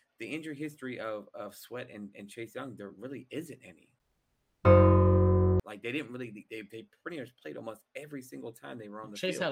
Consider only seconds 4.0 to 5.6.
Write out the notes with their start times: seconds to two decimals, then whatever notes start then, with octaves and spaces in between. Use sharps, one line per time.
4.65 F#1 F#2 C5 D#6 F6 C#7